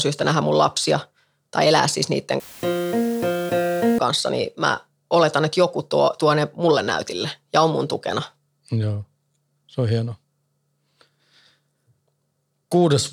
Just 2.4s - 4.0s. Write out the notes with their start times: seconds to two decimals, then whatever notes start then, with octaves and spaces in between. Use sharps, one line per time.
2.63 F3
2.93 A#3
3.22 F3
3.52 F3
3.82 A#3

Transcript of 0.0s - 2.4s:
syystä nähdä mun lapsia tai elää siis niiden